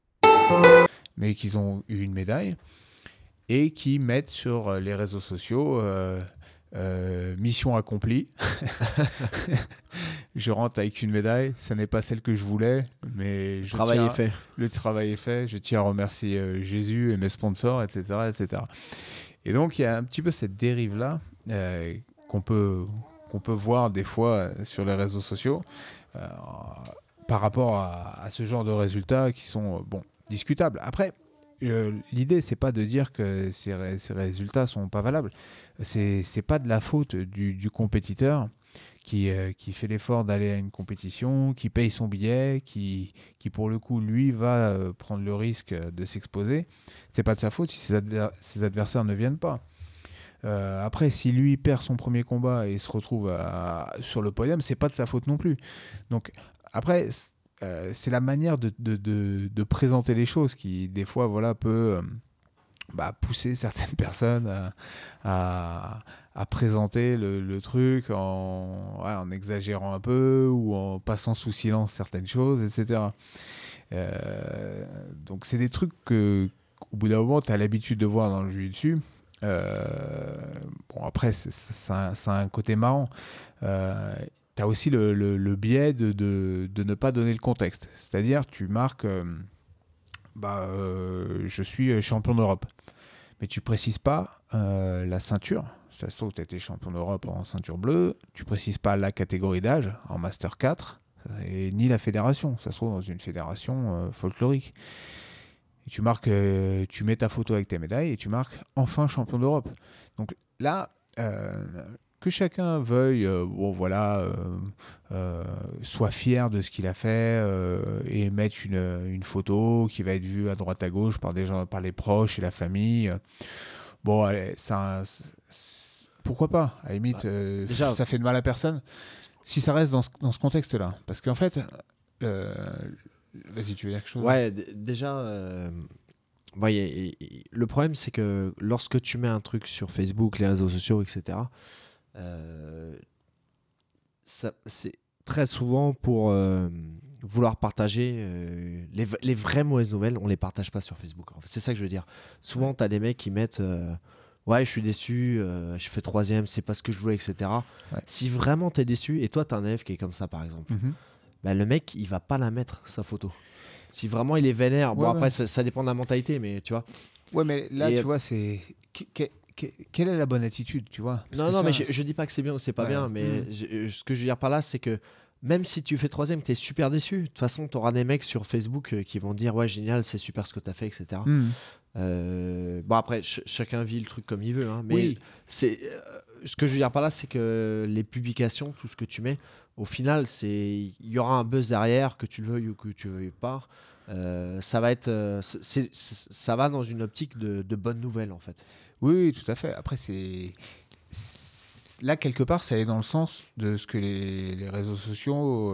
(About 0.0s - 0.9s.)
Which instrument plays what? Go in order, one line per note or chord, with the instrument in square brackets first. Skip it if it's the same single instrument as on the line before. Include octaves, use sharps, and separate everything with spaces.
[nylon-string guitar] G4 [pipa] A4
[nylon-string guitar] F3
[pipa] B4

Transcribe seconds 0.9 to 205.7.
mais qu'ils ont eu une médaille, et qui mettent sur euh, les réseaux sociaux euh, euh, mission accomplie. je rentre avec une médaille, ça n'est pas celle que je voulais, mais je Le travail tiens- est fait. le travail est fait. Je tiens à remercier Jésus et mes sponsors, etc., etc. Et donc il y a un petit peu cette dérive là qu'on peut qu'on peut voir des fois euh, sur les réseaux sociaux euh, par rapport à, ce genre de résultats qui sont euh, bon discutables. Après, euh, l'idée, c'est pas de dire que ces, ré- ces résultats sont pas valables. C'est pas de la faute du, du compétiteur qui, euh, qui fait l'effort d'aller à une compétition, qui paye son billet, qui, qui pour le coup, lui, va euh, prendre le risque de s'exposer. C'est pas de sa faute si ses, adver- ses adversaires ne viennent pas. Euh, après, si lui perd son premier combat et se retrouve sur le podium, c'est pas de sa faute non plus. Donc, après, euh, c'est la manière de, de- de- de présenter les choses qui, des fois, voilà, peut euh, bah, pousser certaines personnes à, à- présenter le, le truc en, en exagérant un peu ou en passant sous silence certaines choses, etc. Euh, donc, c'est des trucs que, au bout d'un moment, tu as l'habitude de voir dans le jeu dessus. bon, après, c'est un côté marrant. Euh, tu as aussi le, le- le biais de, de- de ne pas donner le contexte. C'est-à-dire, tu marques, euh, bah, euh, je suis champion d'Europe. Mais tu précises pas euh, la ceinture. Ça se trouve, tu été champion d'Europe en ceinture bleue. Tu précises pas la catégorie d'âge en Master 4. Et ni la fédération. Ça se trouve dans une fédération euh, folklorique. Tu marques, euh, tu mets ta photo avec tes médailles et tu marques enfin champion d'Europe. Donc là, euh, que chacun veuille, euh, bon voilà, euh, euh, soit fier de ce qu'il a fait et mettre une, une photo qui va être vue à droite à gauche par des gens, par les proches et la famille. Bon, allez, ça, pourquoi pas? À la limite, Bah, déjà- ça fait de mal à personne. Si ça reste dans ce, dans ce contexte-là, parce qu'en fait, vas-y, tu veux dire quelque chose? Ouais, déjà, bon, y a- y- y- le problème c'est que lorsque tu mets un truc sur Facebook, les réseaux sociaux, etc., c'est très souvent pour euh, vouloir partager euh, les, les vraies mauvaises nouvelles, on les partage pas sur Facebook. En fait, c'est ça que je veux dire. Souvent, tu as des mecs qui mettent euh, Ouais, je suis déçu, euh, je fais troisième, c'est pas ce que je voulais, etc. Ouais. Si vraiment t'es déçu, et toi t'as un élève qui est comme ça par exemple, bah, le mec, il va pas la mettre, sa photo. Si vraiment il est vénère, bon Ouais, après ça, ça dépend de la mentalité, mais tu vois. Ouais, mais là, Et- tu vois, c'est. Que- que- que- Quelle est la bonne attitude, tu vois? Parce non, non, ça- mais je, je dis pas que c'est bien ou c'est pas Ouais. bien, mais Mm. je- ce que je veux dire par là, c'est que même si tu fais troisième, t'es super déçu. De toute façon, t'auras des mecs sur Facebook euh, qui vont dire ouais génial, c'est super ce que t'as fait, etc. Mhm. Euh, bon après, ch- chacun vit le truc comme il veut, hein, mais Oui. c'est euh, ce que je veux dire par là, c'est que les publications, tout ce que tu mets, au final, c'est il y aura un buzz derrière, que tu le veuilles ou que tu le veuilles pas. Euh, ça va être, euh, ça va dans une optique de, de bonnes nouvelles en fait. Oui, tout à fait. Après, c'est. Là, quelque part, ça est dans le sens de ce que les, les réseaux sociaux